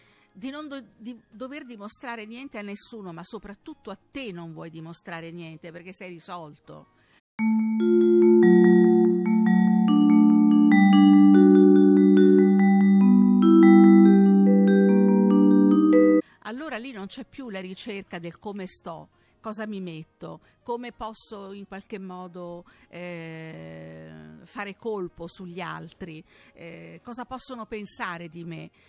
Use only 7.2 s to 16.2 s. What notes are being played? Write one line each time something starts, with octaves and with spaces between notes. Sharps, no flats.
A3
A3
F4
F4
A3
F#3
F#3
F#3
F#3
A3
F#3
F#3
D4
A3
A3
D4
G3
D4
G3
F#4
F#4
F#4
G3
F#4
G3
G3
G3
B3
G3
E4
G3
G3
G4
D4
B4
G4
A#3
A#3
D4
G4
D#4
B4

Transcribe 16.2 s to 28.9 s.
allora lì non c'è più la ricerca del come sto, cosa mi metto, come posso in qualche modo eh, fare colpo sugli altri, eh, cosa possono pensare di me.